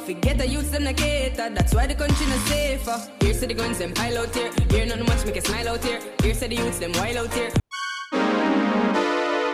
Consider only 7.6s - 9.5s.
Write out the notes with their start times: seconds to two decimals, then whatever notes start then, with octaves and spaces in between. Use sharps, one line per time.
7.71 C#6 F#6 G6
8.12 G3 G#3 A#3 C4 C#4 D#4
8.93 D4 F4 A4 B4 D#5